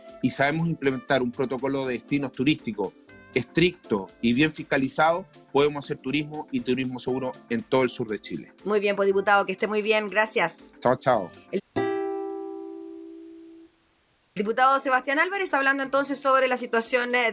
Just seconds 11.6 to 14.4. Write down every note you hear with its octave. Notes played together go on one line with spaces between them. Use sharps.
E4 G4